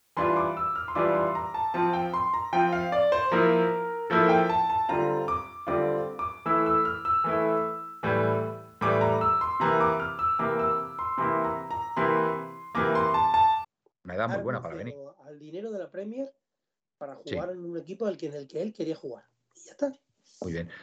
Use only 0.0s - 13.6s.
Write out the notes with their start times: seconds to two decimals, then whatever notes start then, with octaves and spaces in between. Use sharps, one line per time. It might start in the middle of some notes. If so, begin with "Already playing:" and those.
0.17 E3 G3 D4 F4 C6
0.36 D6
0.57 E6
0.76 F6
0.88 C6
0.95 E3 G3 D4 F4 D6
1.15 C6
1.35 A#5
1.54 A5
1.74 F3 C4 F4 A5
1.93 G5
2.14 C6
2.34 A#5
2.53 F3 C4 F4 G5
2.73 F5
2.92 D5
3.12 C5
3.32 F3 A#3 E4 A#4
4.10 F3 A#3 E4 A4
4.29 G5
4.49 A5
4.70 A5
4.89 D3 G3 C4 F4 A#5
5.28 D6
5.67 D3 G3 C4 F4 D6
6.19 D6
6.46 E3 A3 E4 E6
6.66 E6
6.85 F6
7.05 E6
7.24 E3 A3 E4
8.03 A2 E3 G3
8.81 A2 E3 G3 D6
9.01 A#5
9.21 E6
9.41 C6
9.60 C3 E3 A#3 A#5
9.80 D6
10.00 F6
10.19 E6
10.39 C3 E3 A#3 D6
10.59 E6
10.99 C6
11.18 C3 E3 A#3 E4 C6
11.44 A#5
11.71 A#5
11.97 C3 E3 A#3 E4 C6
12.75 C3 E3 A#3 D6
12.95 C6
13.14 A5
13.34 A5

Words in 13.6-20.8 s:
Una edad muy buena para venir. Al dinero de la Premier para jugar en un equipo en el que él quería jugar. Y ya está. Muy bien.